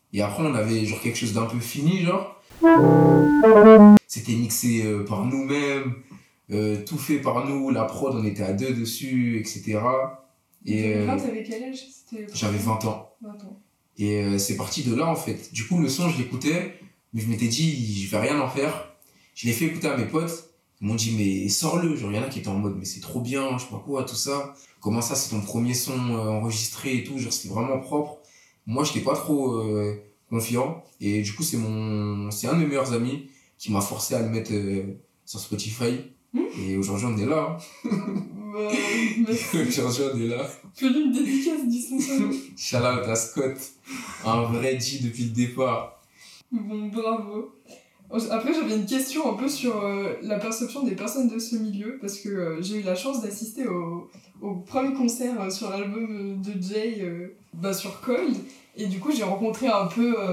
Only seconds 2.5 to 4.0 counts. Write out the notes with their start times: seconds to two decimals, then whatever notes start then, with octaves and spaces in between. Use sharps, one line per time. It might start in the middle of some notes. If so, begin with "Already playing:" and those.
2.64 E4
2.75 C2 C3 E3 D4
3.43 A3
3.53 G#3
3.63 A3
3.77 G#3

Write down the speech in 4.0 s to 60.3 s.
C'était mixé euh, par nous-mêmes, euh, tout fait par nous. La prod, on était à deux dessus, etc. Et euh, 20, t'avais quel âge? J'avais 20 ans. 20 ans. Et c'est parti de là, en fait. Du coup, le son, je l'écoutais, mais je m'étais dit, je vais rien en faire. Je l'ai fait écouter à mes potes. Ils m'ont dit, mais sors-le. Genre, il y en a qui étaient en mode, mais c'est trop bien, je sais pas quoi, tout ça. Comment ça, c'est ton premier son euh, enregistré et tout. Genre, c'était vraiment propre. Moi, j'étais pas trop euh, confiant. Et du coup, c'est mon, c'est un de mes meilleurs amis qui m'a forcé à le mettre euh, sur Spotify. Hmm? Et aujourd'hui, on est là. Bah, aujourd'hui, on est là. Fais-lui une dédicace du son. Shout out à Scott. Un vrai G depuis le départ. Bon, bravo. Après, j'avais une question un peu sur euh, la perception des personnes de ce milieu, parce que euh, j'ai eu la chance d'assister au, premier concert euh, sur l'album de Jay, bah, sur Cold, et du coup, j'ai rencontré un peu